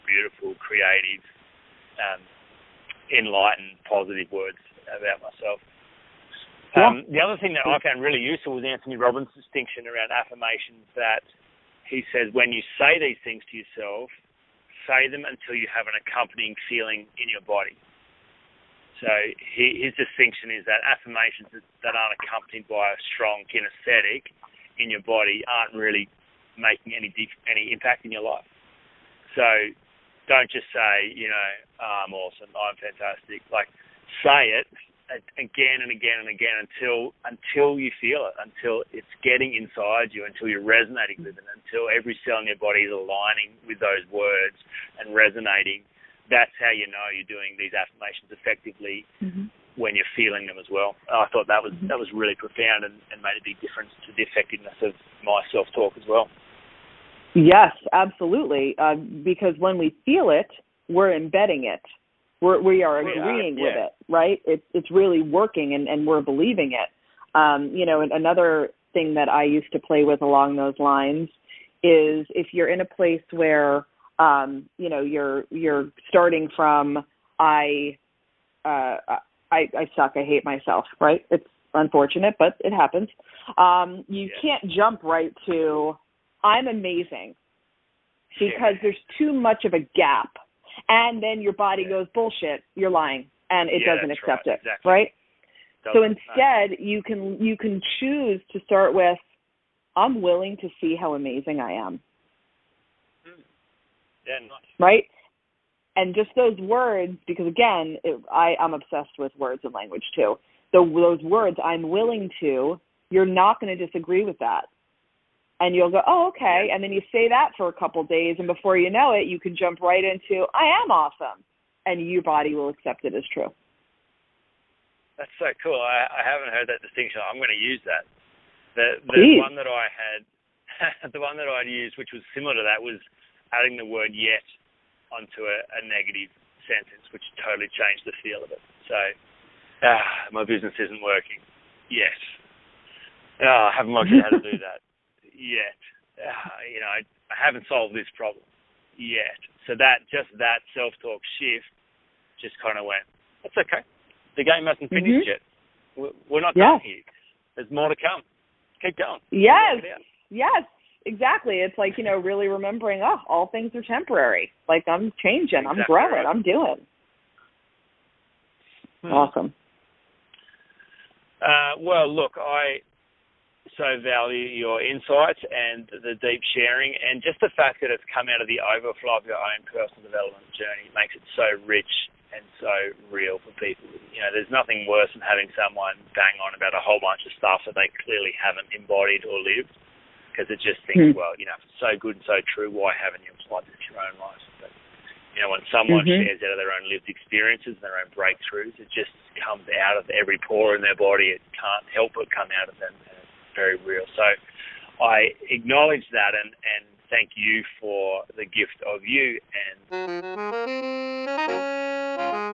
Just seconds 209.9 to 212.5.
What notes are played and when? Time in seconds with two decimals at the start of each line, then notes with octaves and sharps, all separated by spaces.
209.92 F#3
210.07 F3
210.21 F#3
210.36 G#3
210.51 A#3
210.66 C4
210.82 C4
211.26 C#4
211.37 D#4
211.48 F#3 A#3 C#4
212.17 C#4 F4
212.32 G#3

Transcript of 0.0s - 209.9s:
beautiful, creative, um, enlightened, positive words about myself. Um, the other thing that I found really useful was Anthony Robbins' distinction around affirmations that he says when you say these things to yourself, say them until you have an accompanying feeling in your body. So he, his distinction is that affirmations that, aren't accompanied by a strong kinesthetic in your body aren't really making any any impact in your life. So don't just say, you know, oh, I'm awesome, I'm fantastic. Like, say it again and again and again until until you feel it, until it's getting inside you, until you're resonating with it, until every cell in your body is aligning with those words and resonating. That's how you know you're doing these affirmations effectively mm-hmm. when you're feeling them as well. I thought that was mm-hmm. that was really profound and, and made a big difference to the effectiveness of my self talk as well. Yes, absolutely. Uh, because when we feel it, we're embedding it we're, we are agreeing yeah. with it, right? It's it's really working, and and we're believing it. Um, you know, another thing that I used to play with along those lines is if you're in a place where um, you know you're you're starting from I uh, I I suck, I hate myself, right? It's unfortunate, but it happens. Um, you yeah. can't jump right to I'm amazing because there's too much of a gap and then your body yeah. goes bullshit you're lying and it yeah, doesn't accept right. it exactly. right doesn't, so instead you can you can choose to start with i'm willing to see how amazing i am. Yeah nice. right and just those words because again it, i i'm obsessed with words and language too so those words i'm willing to you're not going to disagree with that and you'll go, oh, okay. And then you say that for a couple of days, and before you know it, you can jump right into, I am awesome. And your body will accept it as true. That's so cool. I, I haven't heard that distinction. I'm going to use that. The the one that I had, the one that I'd used, which was similar to that, was adding the word yet onto a, a negative sentence, which totally changed the feel of it. So, ah, my business isn't working Yes. Oh, I haven't worked out how to do that yet. Uh, you know, I, I haven't solved this problem yet. So that just that self-talk shift just kind of went. That's okay. The game hasn't finished mm-hmm. yet. We're, we're not done here. There's more to come. Keep going. Yes. Yes. Exactly. It's like, you know, really remembering, oh, all things are temporary. Like I'm changing, exactly I'm growing, right. I'm doing. Hmm. Awesome. Uh, well, look, I so value your insights and the deep sharing, and just the fact that it's come out of the overflow of your own personal development journey makes it so rich and so real for people. You know, there's nothing worse than having someone bang on about a whole bunch of stuff that they clearly haven't embodied or lived, because it just thinks, mm. well, you know, if it's so good and so true, why haven't you applied this to your own life? But you know, when someone mm-hmm. shares out of their own lived experiences and their own breakthroughs, it just comes out of every pore in their body. It can't help but come out of them and it's very real. So I acknowledge that and, and thank you for the gift of you, and